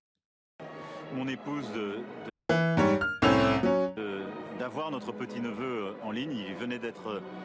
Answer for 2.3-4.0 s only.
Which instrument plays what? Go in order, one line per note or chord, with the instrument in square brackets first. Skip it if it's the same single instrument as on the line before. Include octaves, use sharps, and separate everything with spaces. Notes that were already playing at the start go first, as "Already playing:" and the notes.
[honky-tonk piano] E3
G#2 G3 C#5
F6
C2 A2 C4 C#4 E6 F7
F#3 C#4